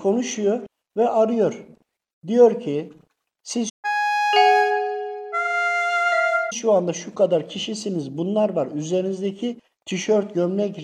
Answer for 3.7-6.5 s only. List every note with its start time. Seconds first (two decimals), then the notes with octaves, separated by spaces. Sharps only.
3.85 G#5
4.33 G#4 F#5
5.34 F5
6.12 E5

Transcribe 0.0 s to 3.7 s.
konuşuyor ve arıyor. Diyor ki siz